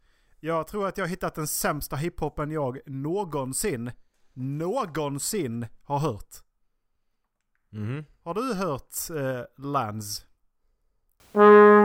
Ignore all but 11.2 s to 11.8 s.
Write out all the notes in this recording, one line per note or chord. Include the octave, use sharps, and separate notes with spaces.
G#3